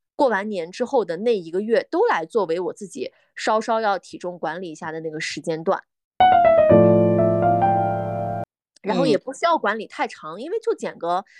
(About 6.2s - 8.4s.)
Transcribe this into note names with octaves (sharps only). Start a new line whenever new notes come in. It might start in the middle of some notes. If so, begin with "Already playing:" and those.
F#5
F5
E5
D#5
A2 F3 A3 D5
E5
F5
G5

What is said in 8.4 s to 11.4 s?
然后也不需要管理太长，因为就减个